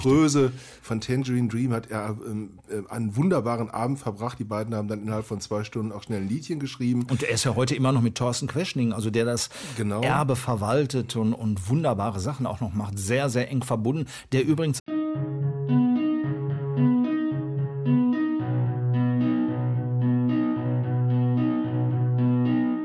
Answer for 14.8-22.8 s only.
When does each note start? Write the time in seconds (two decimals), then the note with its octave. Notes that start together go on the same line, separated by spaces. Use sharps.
14.88 D#4
15.15 C#3
15.42 C#3
15.69 B3
15.96 D#4
16.24 C#3
16.50 C#3
16.77 B3
17.04 D#4
17.31 C#3
17.59 C#3
17.86 B3
18.13 D#4
18.39 B2
18.66 B2
18.94 B3
19.21 D#4
19.48 B2
19.75 B2
20.02 B3
20.29 D#4
20.56 B2
20.83 B2
21.10 B3
21.37 D#4
21.64 B2
21.91 B2
22.18 B3
22.45 D#4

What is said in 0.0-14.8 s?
Fröse von Tangerine Dream hat er ähm, äh, einen wunderbaren Abend verbracht. Die beiden haben dann innerhalb von zwei Stunden auch schnell ein Liedchen geschrieben. Und er ist ja heute immer noch mit Thorsten Queschning, also der das Genau. Erbe verwaltet und, und wunderbare Sachen auch noch macht, sehr, sehr eng verbunden, der übrigens